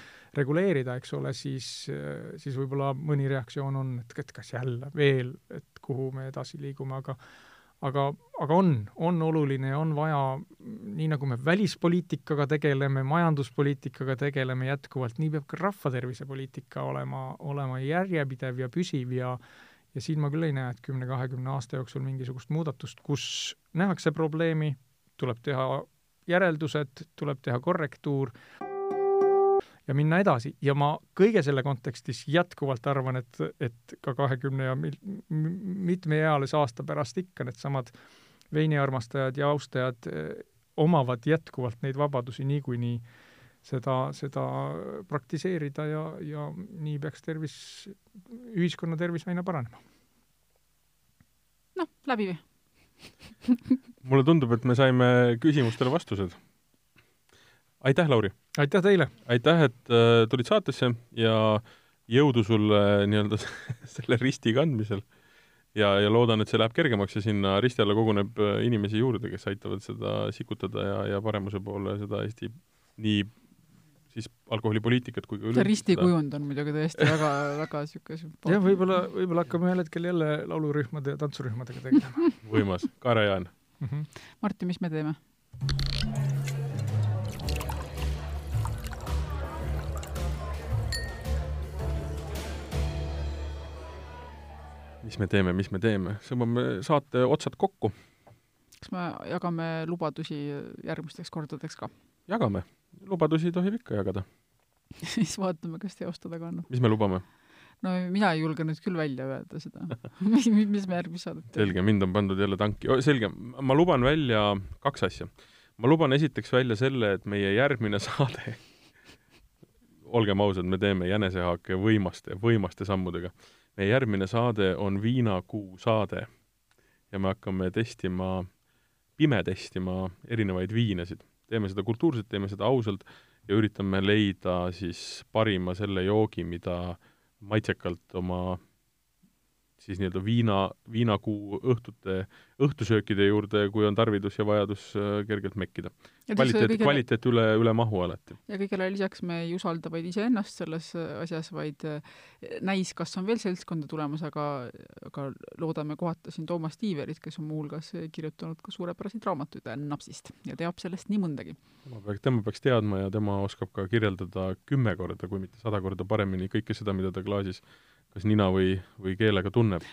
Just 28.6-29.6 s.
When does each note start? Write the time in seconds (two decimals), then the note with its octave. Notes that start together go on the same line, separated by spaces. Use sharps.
28.61 G4
28.91 G4
29.21 G4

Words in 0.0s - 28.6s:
reguleerida, eks ole, siis, siis võib-olla mõni reaktsioon on, et, et kas jälle veel, et kuhu me edasi liigume, aga aga, aga on, on oluline ja on vaja, nii nagu me välispoliitikaga tegeleme, majanduspoliitikaga tegeleme jätkuvalt, nii peab ka rahvatervisepoliitika olema, olema järjepidev ja püsiv ja ja siin ma küll ei näe, et kümne-kahekümne aasta jooksul mingisugust muudatust, kus nähakse probleemi, tuleb teha järeldused, tuleb teha korrektuur